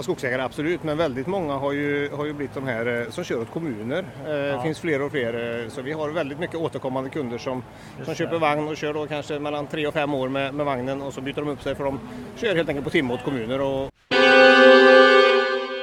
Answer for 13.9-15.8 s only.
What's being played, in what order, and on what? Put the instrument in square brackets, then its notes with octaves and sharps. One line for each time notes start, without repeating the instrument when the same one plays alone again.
[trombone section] C4 G#4 [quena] G4 [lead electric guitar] B4 F#5 [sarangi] C5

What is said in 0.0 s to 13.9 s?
skogsägare absolut, men väldigt många har ju, har ju blivit de här eh, som kör åt kommuner. Eh, det ja. finns fler och fler, eh, så vi har väldigt mycket återkommande kunder som, som köper vagn och kör då kanske mellan tre och fem år med, med vagnen och så byter de upp sig för de kör helt enkelt på timme åt kommuner och,